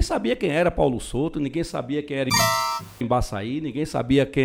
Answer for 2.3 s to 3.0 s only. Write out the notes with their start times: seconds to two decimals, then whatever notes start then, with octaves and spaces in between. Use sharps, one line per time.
2.31 D6
2.34 A#5
2.37 C6
2.39 E5